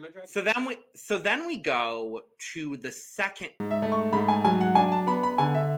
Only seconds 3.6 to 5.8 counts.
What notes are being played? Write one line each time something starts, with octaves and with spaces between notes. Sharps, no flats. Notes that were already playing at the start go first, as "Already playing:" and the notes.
Already playing: G#2
E5
A3
C#6
G#2 B5
G#5
F#3 G#5
F#5
D4 G#5
A5
B3 B5
B5
D3 G#5
E5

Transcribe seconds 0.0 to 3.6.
about drag. so then we so then we go to the second